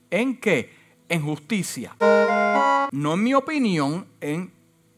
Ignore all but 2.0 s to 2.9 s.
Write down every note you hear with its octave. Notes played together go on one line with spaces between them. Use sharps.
G#3 A#4
G#3 F5
C#4 B5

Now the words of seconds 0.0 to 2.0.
en qué? En justicia.